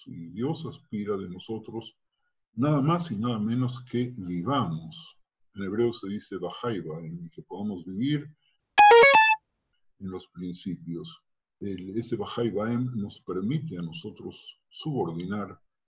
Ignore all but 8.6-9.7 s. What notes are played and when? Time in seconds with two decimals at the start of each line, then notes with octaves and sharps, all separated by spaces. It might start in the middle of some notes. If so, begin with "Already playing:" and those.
8.79 G#5
8.91 A#4
9.03 C#5
9.15 A5